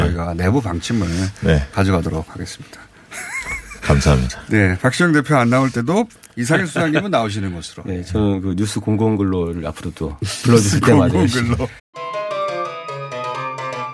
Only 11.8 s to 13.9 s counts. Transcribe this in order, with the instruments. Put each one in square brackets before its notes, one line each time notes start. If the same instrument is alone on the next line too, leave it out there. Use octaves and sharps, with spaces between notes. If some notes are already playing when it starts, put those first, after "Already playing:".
[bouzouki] E3 [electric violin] C6
[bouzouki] G#3
[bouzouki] G3 [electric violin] D6
[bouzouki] F3
[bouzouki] E3 [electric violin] D#6
[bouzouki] C#3
[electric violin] D#6
[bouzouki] B2
B2
[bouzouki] C3 [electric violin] D6
[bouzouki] C3
B2